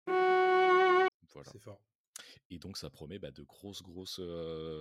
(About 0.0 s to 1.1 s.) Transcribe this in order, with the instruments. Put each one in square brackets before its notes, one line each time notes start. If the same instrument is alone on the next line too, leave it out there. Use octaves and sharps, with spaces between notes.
[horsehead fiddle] F#4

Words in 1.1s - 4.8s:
Voilà. C'est fort. Et donc ça promet bah, de grosses grosses